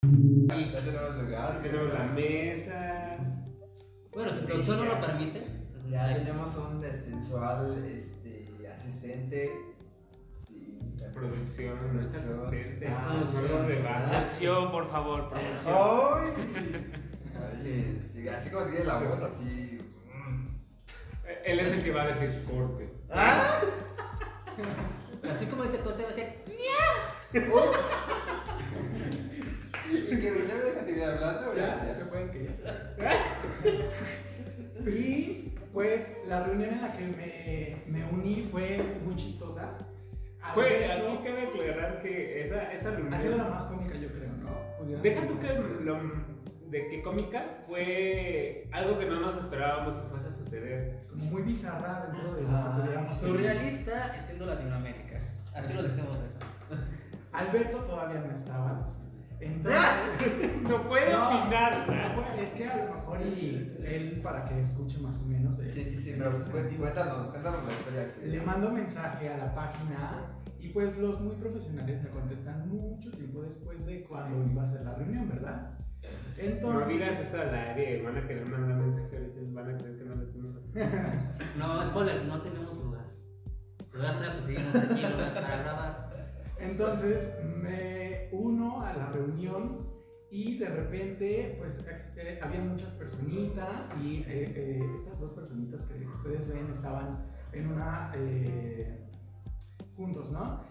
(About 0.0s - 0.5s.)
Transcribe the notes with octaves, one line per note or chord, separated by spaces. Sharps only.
C#3
D3
A#2